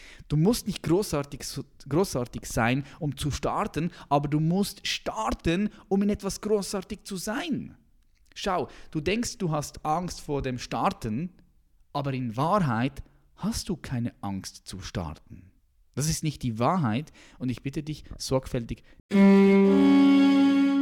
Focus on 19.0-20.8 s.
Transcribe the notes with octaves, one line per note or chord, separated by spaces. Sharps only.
G3
C#4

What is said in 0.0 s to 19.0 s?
Du musst nicht großartig, großartig sein, um zu starten, aber du musst starten, um in etwas großartig zu sein. Schau, du denkst, du hast Angst vor dem Starten, aber in Wahrheit hast du keine Angst zu starten. Das ist nicht die Wahrheit und ich bitte dich sorgfältig,